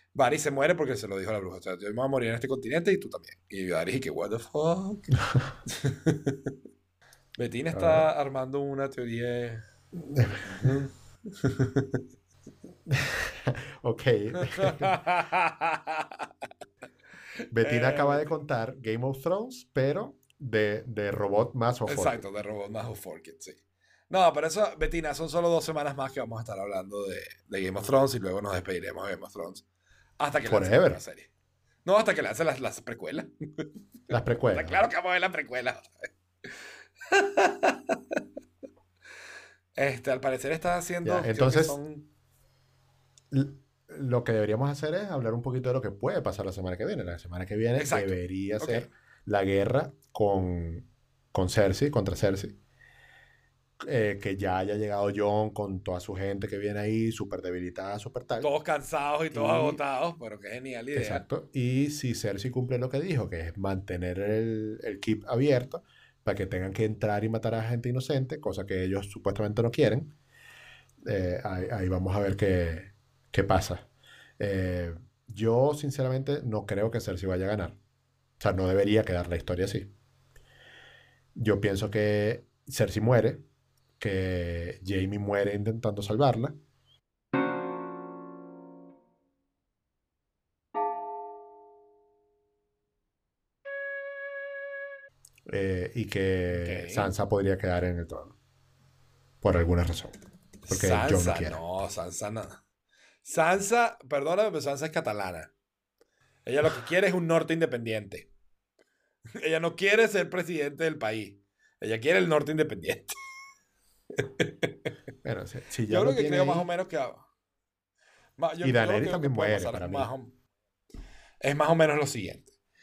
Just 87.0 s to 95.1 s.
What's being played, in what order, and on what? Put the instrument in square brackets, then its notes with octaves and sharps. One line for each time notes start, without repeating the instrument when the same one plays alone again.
[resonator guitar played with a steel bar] F3 A#3 C#4 D4 F#4 C5
[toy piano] D#4 G#4 E5 F5 A5
[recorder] C#5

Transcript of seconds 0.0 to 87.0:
Varys se muere porque se lo dijo la bruja. O sea, yo me voy a morir en este continente y tú también. Y Varys, y que, what the fuck. Betina está armando una teoría. Ok. Bettina Eh, acaba de contar Game of Thrones, pero de, de robot más o Exacto, de Robot más o Forkit, sí. No, pero eso, Betina, son solo dos semanas más que vamos a estar hablando de, de Game of Thrones y luego nos despediremos de Game of Thrones. Hasta que Forever. la serie. No, hasta que lance las, las precuelas. Las precuelas. Claro que vamos a ver la precuela. Este, al parecer está haciendo. Ya, creo que entonces- son- Lo que deberíamos hacer es hablar un poquito de lo que puede pasar la semana que viene. La semana que viene Exacto. debería ser la guerra con, con Cersei, contra Cersei. Eh, que ya haya llegado Jon con toda su gente que viene ahí, súper debilitada, súper tal. todos cansados y todos Y- agotados, pero qué genial idea. Exacto. Y si Cersei cumple lo que dijo, que es mantener el, el keep abierto para que tengan que entrar y matar a gente inocente, cosa que ellos supuestamente no quieren, eh, ahí, ahí vamos a ver qué, qué pasa. Eh, yo, sinceramente, no creo que Cersei vaya a ganar. O sea, no debería quedar la historia así. Yo pienso que Cersei muere, que Jaime muere intentando salvarla